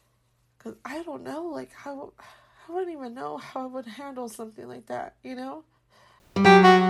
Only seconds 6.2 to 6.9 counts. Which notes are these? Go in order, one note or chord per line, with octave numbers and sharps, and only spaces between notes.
G3
F#3 G4
F#4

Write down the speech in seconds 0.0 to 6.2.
Cause I don't know, like how I wouldn't even know how I would handle something like that, you know?